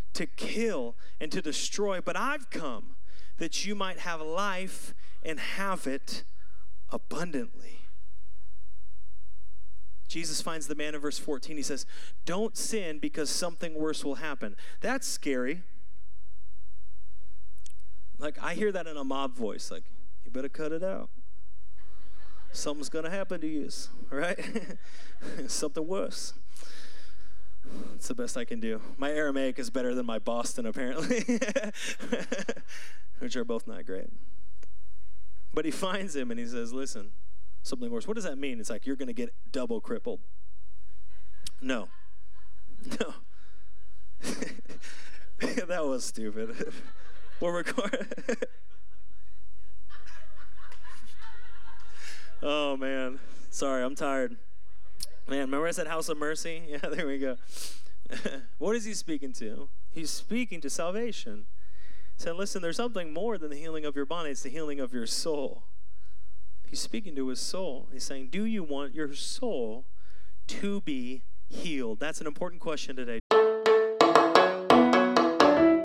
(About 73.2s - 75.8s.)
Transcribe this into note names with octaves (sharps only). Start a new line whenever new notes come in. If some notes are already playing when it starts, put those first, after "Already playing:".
A3
A3
E3
E3
F#3
E3 B3
F#3
E3
F#3 D4
E4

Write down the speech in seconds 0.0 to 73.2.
to kill, and to destroy, but I've come that you might have life and have it abundantly. Jesus finds the man in verse 14. He says, Don't sin because something worse will happen. That's scary. Like I hear that in a mob voice, like, you better cut it out. Something's gonna happen to you, right? Something worse. It's the best I can do. My Aramaic is better than my Boston, apparently, which are both not great. But he finds him and he says, Listen, something worse. What does that mean? It's like you're going to get double crippled. No. No. that was stupid. We're recording. oh man, sorry, I'm tired. Man, remember I said House of Mercy? Yeah, there we go. what is he speaking to? He's speaking to salvation. He said, listen, there's something more than the healing of your body, it's the healing of your soul. He's speaking to his soul. He's saying, Do you want your soul to be healed? That's an important question today.